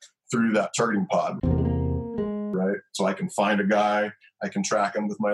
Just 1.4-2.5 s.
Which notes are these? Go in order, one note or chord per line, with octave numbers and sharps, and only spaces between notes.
E2 C3 C4
A#3
G#3
A#3
G#3